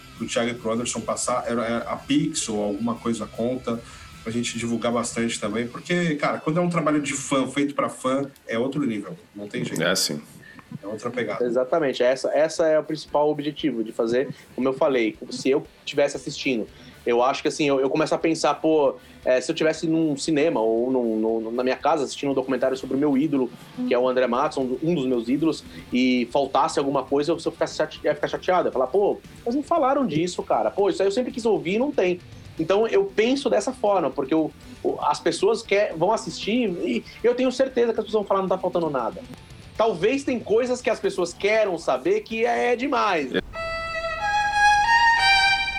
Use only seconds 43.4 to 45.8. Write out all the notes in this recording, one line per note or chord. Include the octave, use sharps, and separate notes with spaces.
E5
G#5
G#5
A#5
G5